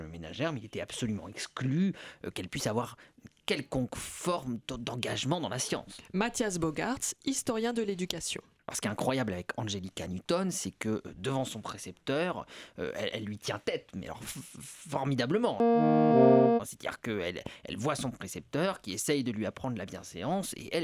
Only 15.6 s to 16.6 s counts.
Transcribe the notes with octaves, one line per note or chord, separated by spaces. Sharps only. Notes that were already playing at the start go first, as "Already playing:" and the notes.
Already playing: A#3
D#3
C3